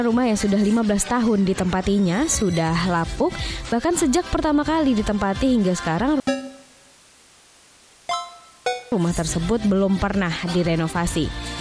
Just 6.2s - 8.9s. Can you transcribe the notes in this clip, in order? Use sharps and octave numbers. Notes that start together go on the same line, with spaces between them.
C4 C#5
F5 C6 E6
B4 F#5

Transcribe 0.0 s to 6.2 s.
rumah yang sudah 15 tahun ditempatinya sudah lapuk, bahkan sejak pertama kali ditempati hingga sekarang